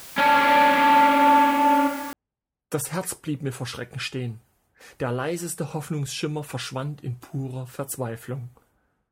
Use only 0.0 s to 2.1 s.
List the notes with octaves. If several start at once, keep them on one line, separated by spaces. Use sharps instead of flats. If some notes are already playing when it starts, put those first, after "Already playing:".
C#4 D4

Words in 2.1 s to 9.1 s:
Das Herz blieb mir vor Schrecken stehen. Der leiseste Hoffnungsschimmer verschwand in purer Verzweiflung.